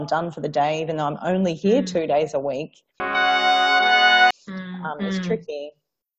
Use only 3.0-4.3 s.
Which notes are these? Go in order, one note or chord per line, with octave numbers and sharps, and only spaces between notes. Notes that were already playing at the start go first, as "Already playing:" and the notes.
Already playing: G#3 C#4 F#4
F#5
G#3 B3 F#4 F#5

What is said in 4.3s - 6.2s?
Mm. Um, it's mm. tricky.